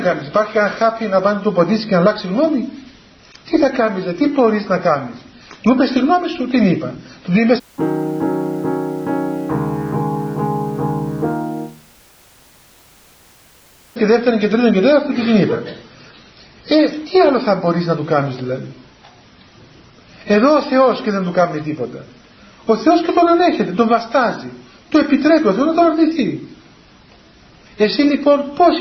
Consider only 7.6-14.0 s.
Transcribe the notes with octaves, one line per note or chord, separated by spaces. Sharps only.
D#3 F#3 C#4
D#3 F#3 C#4
D#3 F#3 C#4
D#3 F#3 C#4
D#2 C#3 G#3
D#2 C#3 G#3
D#2 C#3 G#3
D#2 C#3 G#3
D#3 A#3 F4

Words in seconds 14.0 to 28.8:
και δεύτερη και τρίτη και τέταρτη και την είπα. Ε, τι άλλο θα μπορείς να του κάνεις δηλαδή; Εδώ ο Θεός και δεν του κάνει τίποτα. Ο Θεός και τον ανέχεται, τον βαστάζει. Του επιτρέπει ο Θεός να τον αρνηθεί. Εσύ λοιπόν πώς